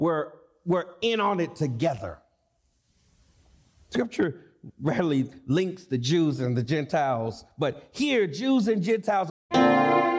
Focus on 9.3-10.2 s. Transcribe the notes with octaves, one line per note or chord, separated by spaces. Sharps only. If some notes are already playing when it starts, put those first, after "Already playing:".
A#2 D3 C4 F4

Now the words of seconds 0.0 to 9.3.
were were in on it together. Scripture rarely links the Jews and the Gentiles, but here Jews and Gentiles